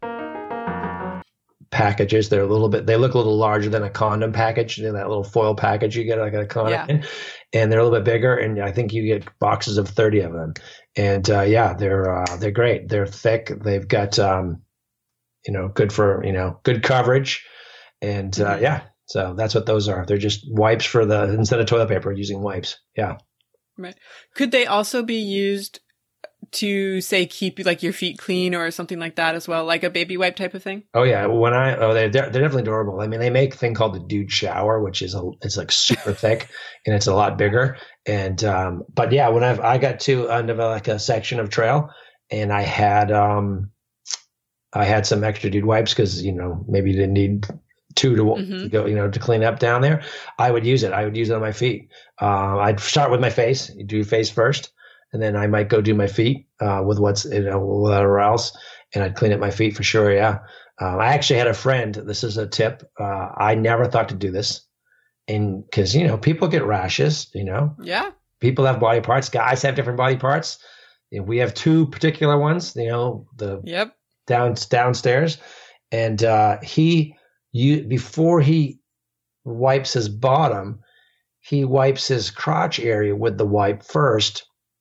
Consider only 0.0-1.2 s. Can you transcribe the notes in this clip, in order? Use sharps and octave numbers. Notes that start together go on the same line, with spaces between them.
A#3
D#4
G#4
A#3
F2
F2
F#3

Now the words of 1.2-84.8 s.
packages. They're a little bit, they look a little larger than a condom package, you know, that little foil package you get like a condom yeah. in. And they're a little bit bigger. And I think you get boxes of 30 of them. And uh, yeah, they're, uh, they're great. They're thick. They've got, um, you know, good for, you know, good coverage. And uh, mm-hmm. yeah, so that's what those are. They're just wipes for the instead of toilet paper, using wipes. Yeah. Right. Could they also be used to say keep like your feet clean or something like that as well, like a baby wipe type of thing? Oh yeah, when I oh they're they're definitely durable. I mean, they make a thing called the Dude Shower, which is a it's like super thick and it's a lot bigger. And um, but yeah, when I've I got to under like a section of trail, and I had um, I had some extra Dude wipes because you know maybe you didn't need two to, mm-hmm. to, go, you know, to clean up down there, I would use it. I would use it on my feet. Uh, I'd start with my face, you do face first, and then I might go do my feet uh, with what's you know whatever else, and I'd clean up my feet for sure. Yeah, um, I actually had a friend. This is a tip. Uh, I never thought to do this, and because you know people get rashes, you know. Yeah. people have body parts. Guys have different body parts. We have two particular ones. You know, the yep down downstairs, and uh, he you before he wipes his bottom, he wipes his crotch area with the wipe first.